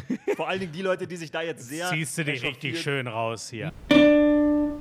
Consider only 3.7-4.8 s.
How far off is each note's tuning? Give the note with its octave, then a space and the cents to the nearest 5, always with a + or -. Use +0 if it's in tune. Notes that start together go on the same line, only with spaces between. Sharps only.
D4 +15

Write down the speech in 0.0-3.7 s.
Vor allen Dingen die Leute, die sich da jetzt sehr. Ziehst du dich richtig schön raus hier.